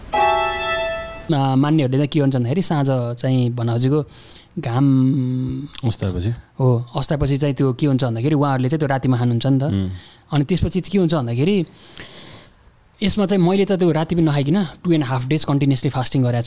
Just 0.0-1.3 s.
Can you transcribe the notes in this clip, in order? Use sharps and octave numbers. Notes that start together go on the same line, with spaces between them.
F#4 G4 E5 G#5 A5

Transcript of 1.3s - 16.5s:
मान्नेहरूले चाहिँ के भन्छ भन्दाखेरि साँझ चाहिँ भन्न खोजेको घाम अस्ताएपछि? हो अस्ताएपछि चाहिँ त्यो के हुन्छ भन्दाखेरि उहाँहरूले चाहिँ त्यो रातिमा खानुहुन्छ नि त। अनि त्यसपछि के हुन्छ भन्दाखेरि यसमा चाहिँ मैले त त्यो राति पनि नखाइकन two and half days continuously fasting गराएको